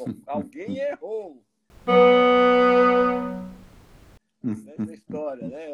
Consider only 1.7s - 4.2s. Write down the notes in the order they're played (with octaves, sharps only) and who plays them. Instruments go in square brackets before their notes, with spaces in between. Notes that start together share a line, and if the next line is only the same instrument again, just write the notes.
[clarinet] F#3 [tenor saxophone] B3